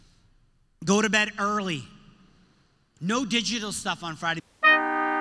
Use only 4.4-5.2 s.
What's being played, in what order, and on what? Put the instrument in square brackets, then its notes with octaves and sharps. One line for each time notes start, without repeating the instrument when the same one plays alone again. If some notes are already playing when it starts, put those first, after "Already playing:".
[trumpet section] B3 D#4 G4 D#5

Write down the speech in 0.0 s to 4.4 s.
Go to bed early. No digital stuff on Friday.